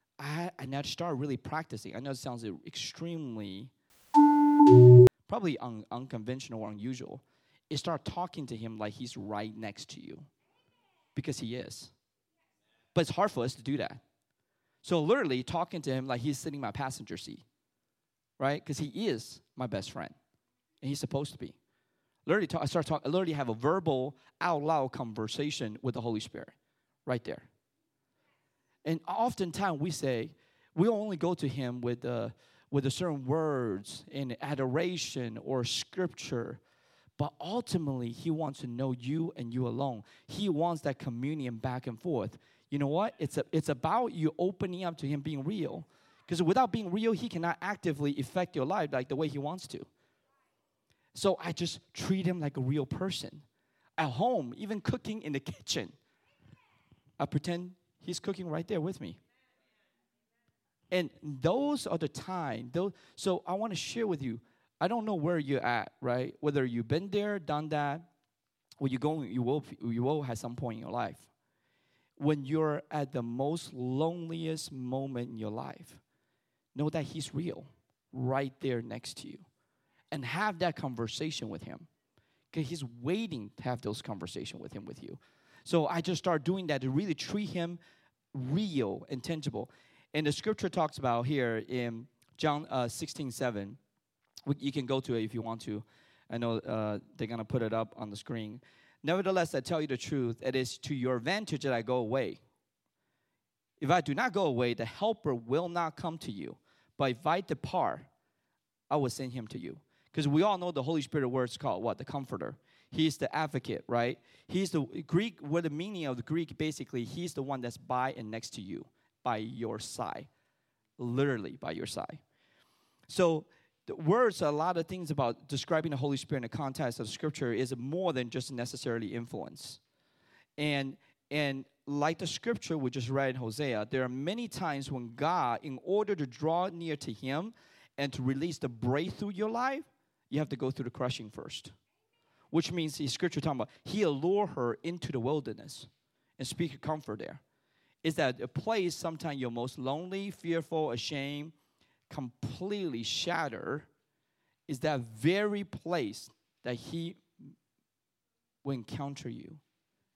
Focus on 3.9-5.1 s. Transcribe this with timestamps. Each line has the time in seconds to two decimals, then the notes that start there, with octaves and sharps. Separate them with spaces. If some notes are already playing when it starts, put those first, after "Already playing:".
4.15 D4
4.69 B2